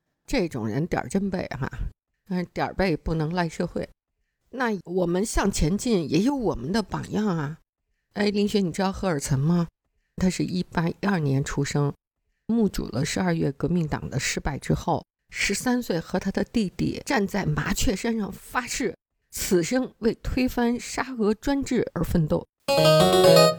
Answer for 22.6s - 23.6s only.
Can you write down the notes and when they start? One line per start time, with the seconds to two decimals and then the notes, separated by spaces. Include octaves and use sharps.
22.69 C#4
22.78 D#3
22.85 D#4
23.00 F#2 F#4
23.13 F#4
23.24 C#3 E3 C#5
23.36 D#5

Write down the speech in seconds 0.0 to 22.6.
这种人点儿真背哈，但是点儿背不能赖社会。那我们向前进也有我们的榜样啊！哎，林雪，你知道赫尔岑吗？他是一八一二年出生，目睹了十二月革命党的失败之后，十三岁和他的弟弟站在麻雀山上发誓，此生为推翻沙俄专制而奋斗。